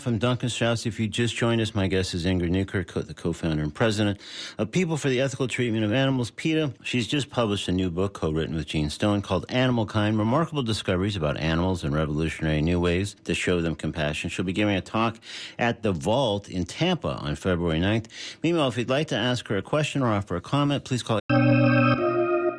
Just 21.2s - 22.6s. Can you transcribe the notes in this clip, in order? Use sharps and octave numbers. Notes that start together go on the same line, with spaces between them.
B2 D4 C#5 G5 D#6 E6
F4 D#5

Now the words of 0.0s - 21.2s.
I'm Duncan Strauss. If you just joined us, my guest is Ingrid Newkirk, co- the co-founder and president of People for the Ethical Treatment of Animals, PETA. She's just published a new book co-written with Gene Stone called Animalkind, Remarkable Discoveries About Animals and Revolutionary New Ways to Show Them Compassion. She'll be giving a talk at the Vault in Tampa on February 9th. Meanwhile, if you'd like to ask her a question or offer a comment, please call